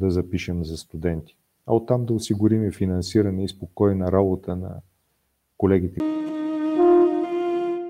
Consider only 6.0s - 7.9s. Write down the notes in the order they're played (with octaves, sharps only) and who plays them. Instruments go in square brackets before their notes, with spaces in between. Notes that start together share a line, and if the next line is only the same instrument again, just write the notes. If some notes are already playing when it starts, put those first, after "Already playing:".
Already playing: [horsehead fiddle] D#4
D#4
[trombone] F4
[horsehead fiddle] F4